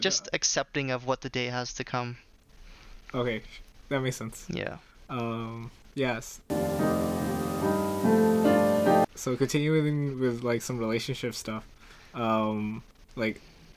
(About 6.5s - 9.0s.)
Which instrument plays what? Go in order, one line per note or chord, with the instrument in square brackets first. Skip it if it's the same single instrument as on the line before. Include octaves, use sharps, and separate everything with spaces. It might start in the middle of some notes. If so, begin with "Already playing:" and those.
Already playing: [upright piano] F1 D#2 D#3 [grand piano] D4 F4
[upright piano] F1 [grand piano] D#4
[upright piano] D#2 D#3
[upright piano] G2 [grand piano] D#4
[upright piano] F3 A3
[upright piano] G2 [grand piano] D4 F4
[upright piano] F3 A3 [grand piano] D#4 G4